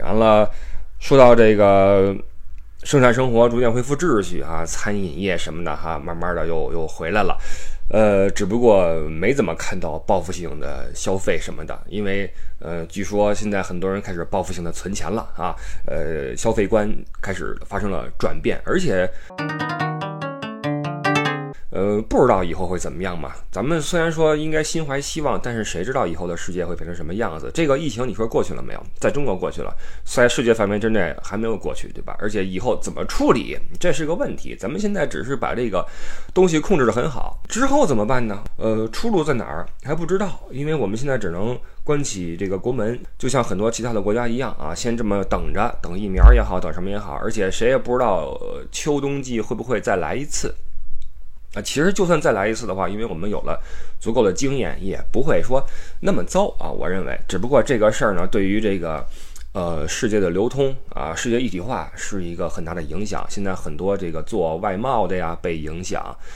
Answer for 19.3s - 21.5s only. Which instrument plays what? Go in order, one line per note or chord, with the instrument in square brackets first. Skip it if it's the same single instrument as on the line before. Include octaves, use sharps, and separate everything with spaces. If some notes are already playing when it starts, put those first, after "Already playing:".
Already playing: [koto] F#3
D#3 D4
D#4
B3 D#4
F4
D#3 F#4
G3
C#4
A3
D3
F3
D3 G4
A4
C4 G#4